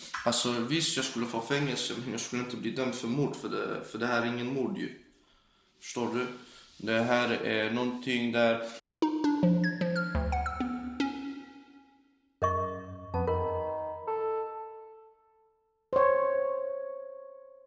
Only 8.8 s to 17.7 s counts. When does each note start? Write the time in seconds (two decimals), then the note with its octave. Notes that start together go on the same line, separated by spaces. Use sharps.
9.02 D#4
9.24 D4
9.43 F3
9.64 G#6
9.81 F3
9.96 F6
10.15 D2
10.32 F#5
10.46 E6
10.60 B3
11.00 C#4
12.42 F#2 A#4 D#5 C#6
13.14 F2 B3 A5
13.28 D#3 A#4 B5
14.07 A4
15.93 C5 C#5